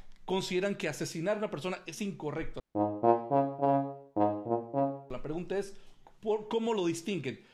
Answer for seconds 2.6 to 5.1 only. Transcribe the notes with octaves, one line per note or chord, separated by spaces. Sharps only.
G#2
A#2
C#3
C#3
G#2
A#2
C#3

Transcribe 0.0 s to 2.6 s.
consideran que asesinar a una persona es incorrecto.